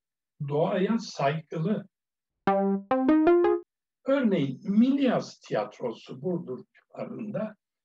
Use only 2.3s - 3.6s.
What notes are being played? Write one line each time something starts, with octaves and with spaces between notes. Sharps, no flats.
G3
C4
D#4
F4
G#4